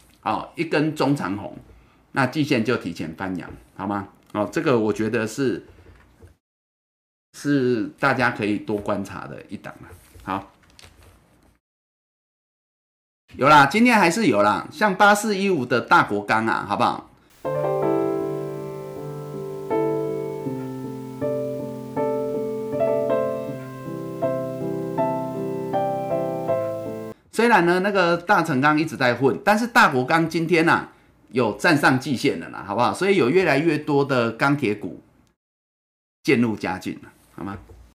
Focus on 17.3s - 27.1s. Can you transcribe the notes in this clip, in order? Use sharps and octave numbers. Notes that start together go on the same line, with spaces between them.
D3 C5
D5
G4 C5
G3 E4 A4
D3
G3
D3
G3
D3 E4 A4
G3
C3
A3
C3 A4 D5
A3
C3 A4 D5
A3
C3 D5
E5
A4 D5
A3 C5 E5
C3
E3 G3
C3 C5 E5
E3 G3
C3 E5 A5
E3 G3
C3 D5 G5
E3 G3 C5 E5
A2 C5 E5
A3